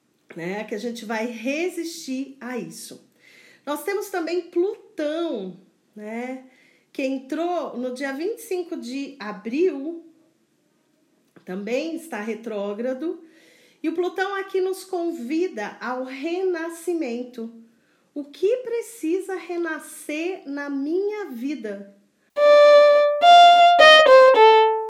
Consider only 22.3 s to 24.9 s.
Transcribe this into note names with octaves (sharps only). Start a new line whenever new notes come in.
D5
F5
D#5
C5
A4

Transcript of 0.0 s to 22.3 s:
né? Que a gente vai resistir a isso. Nós temos também Plutão, né? Que entrou no dia 25 de abril, também está retrógrado, e o Plutão aqui nos convida ao renascimento. O que precisa renascer na minha vida?